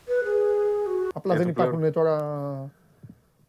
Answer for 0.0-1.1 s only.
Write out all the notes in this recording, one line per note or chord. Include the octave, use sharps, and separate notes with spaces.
B4
G#4
F#4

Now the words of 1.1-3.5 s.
Απλά δεν Γιατί πλέον υπάρχουν τώρα...